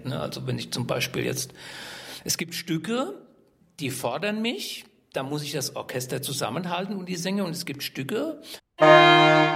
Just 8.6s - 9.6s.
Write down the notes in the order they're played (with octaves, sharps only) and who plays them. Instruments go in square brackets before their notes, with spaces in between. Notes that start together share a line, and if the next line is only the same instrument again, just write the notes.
[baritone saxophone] D#3 [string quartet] F4 [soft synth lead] D#5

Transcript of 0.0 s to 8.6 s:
Ne? Also wenn ich zum Beispiel jetzt, es gibt Stücke, die fordern mich, da muss ich das Orchester zusammenhalten und die Sänger. Und es gibt Stücke,